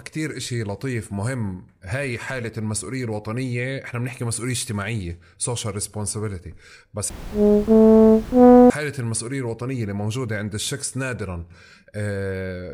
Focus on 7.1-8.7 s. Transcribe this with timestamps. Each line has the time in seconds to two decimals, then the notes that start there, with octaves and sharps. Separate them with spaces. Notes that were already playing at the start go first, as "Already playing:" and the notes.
7.35 G#3
7.69 A3
8.35 B3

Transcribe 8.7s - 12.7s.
حالة المسؤولية الوطنية اللي موجودة عند الشخص نادرا آه،